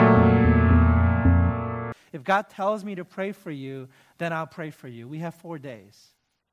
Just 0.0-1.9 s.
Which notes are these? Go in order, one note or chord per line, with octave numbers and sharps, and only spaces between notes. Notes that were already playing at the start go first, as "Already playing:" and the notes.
Already playing: A#2 F#3 A3
F2
E2
F2
E2
F2
F2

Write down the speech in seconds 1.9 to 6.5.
if God tells me to pray for you, then I'll pray for you. We have four days.